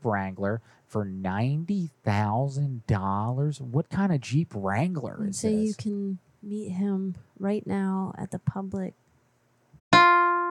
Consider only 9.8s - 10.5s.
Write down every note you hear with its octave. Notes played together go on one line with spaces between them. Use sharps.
F4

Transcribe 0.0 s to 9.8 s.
Wrangler for $90,000. What kind of Jeep Wrangler is so this? you can meet him right now at the public.